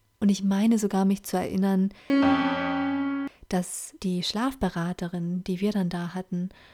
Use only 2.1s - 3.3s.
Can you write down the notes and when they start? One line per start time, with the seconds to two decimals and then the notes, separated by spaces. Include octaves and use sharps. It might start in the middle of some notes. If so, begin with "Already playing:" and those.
Already playing: C#4
2.22 F2